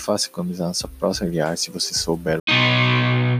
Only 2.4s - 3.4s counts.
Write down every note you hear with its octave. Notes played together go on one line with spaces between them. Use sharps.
B2 D#4